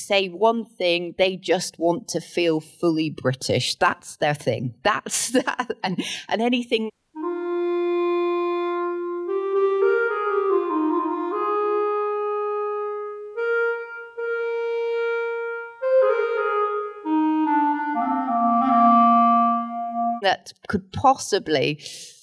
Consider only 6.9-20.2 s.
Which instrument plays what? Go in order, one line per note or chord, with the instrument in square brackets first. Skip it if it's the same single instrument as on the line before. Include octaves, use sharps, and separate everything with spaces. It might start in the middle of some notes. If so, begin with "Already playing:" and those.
[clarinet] D#4
F4
G4
G4
A#4
G#4
G4
F4
D#4
F4
D#4
F4
G#4
A#4
A#4
C5
G#4
A#4
G#4
D#4
D4
D4
A#3
C4
A#3
C4
A#3
A#3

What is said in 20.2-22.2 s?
that could possibly